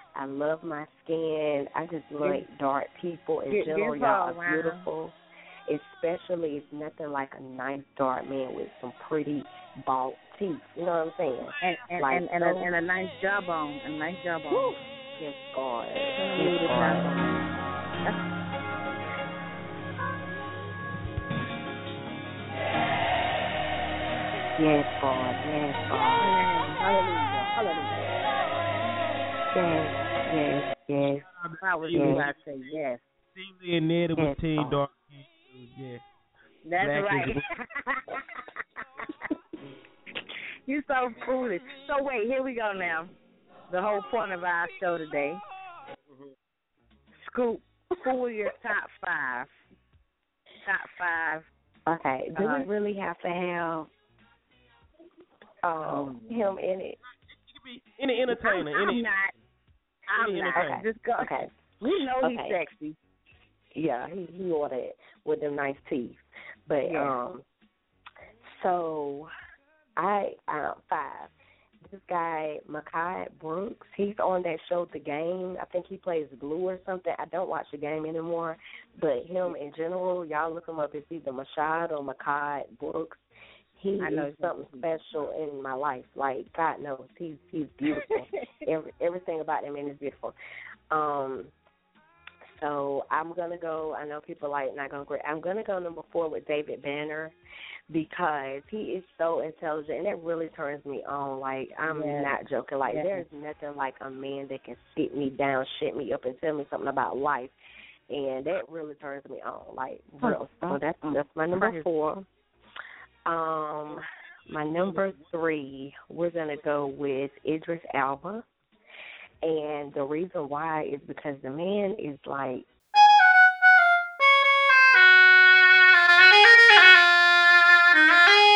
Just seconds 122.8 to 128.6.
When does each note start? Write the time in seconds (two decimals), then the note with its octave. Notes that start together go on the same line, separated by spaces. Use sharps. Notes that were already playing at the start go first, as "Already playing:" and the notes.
122.95 G#5
123.07 G#5
123.20 F#5
123.33 F#5
123.62 F#5
123.78 F5
124.20 C#5
124.44 C#5
124.70 C5
124.95 F#4
125.94 F4
126.07 F4
126.20 F#4
126.31 G#4
126.44 A#4
126.56 A#4
126.69 G#4
126.77 F4
126.82 F#4
126.95 F4
127.94 D#4
128.11 F4
128.27 G#4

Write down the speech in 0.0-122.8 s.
I love my skin. I just like dark people in general. Y'all are beautiful. Especially it's nothing like a nice dark man with some pretty bald teeth. You know what I'm saying? And and Like and, and, a, and a nice jawbone, a nice jawbone. Yes, God. Yes, God. Yes, God. Yes, God. Hallelujah. Hallelujah. Yes, yes, yes. I was Yes. I say yes. Seemingly and Ned was Yes, team God. dark skin. too, Yeah. That's Black right. is you so foolish. So wait, here we go now. The whole point of our show today. Scoop, who were your top five? Top five. Okay. Do Uh, we really have to have um him in it? Any entertainer. I'm, I'm any, not. I'm not. entertainer. Just go. Okay. We know he's sexy. Yeah, he he ordered with them nice teeth. But Yeah. um so I um five. this guy Makai Brooks. He's on that show The Game. I think he plays Blue or something. I don't watch the game anymore, but him in general, y'all look him up. It's either Mashad or Makai Brooks. He I know is something special in my life. Like God knows, he's he's beautiful. Every, everything about him is beautiful. Um, so I'm gonna go. I know people like not gonna agree. I'm gonna go number four with David Banner because he is so intelligent and that really turns me on. Like I'm Yes. not joking. Like Yes. there's nothing like a man that can sit me down, shit me up, and tell me something about life, and that really turns me on. Like real. So that's that's my number four. Um, my number three, we're gonna go with Idris Elba. And the reason why is because the man is like